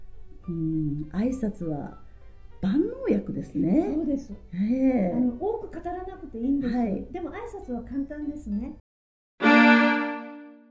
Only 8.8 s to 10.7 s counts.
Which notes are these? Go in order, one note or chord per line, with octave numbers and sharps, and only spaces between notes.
A#3 D4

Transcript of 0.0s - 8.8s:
うん挨拶は万能薬ですね。そうです。ええー、あの多く語らなくていいんです。はい、でも挨拶は簡単ですね。